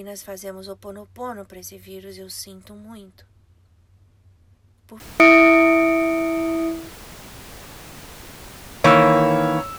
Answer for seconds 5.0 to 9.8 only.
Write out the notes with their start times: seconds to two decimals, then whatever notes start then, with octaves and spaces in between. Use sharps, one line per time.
5.20 E4 E5 D#6 C#7 D7
8.84 D#3 E3 A#3 C#5 E6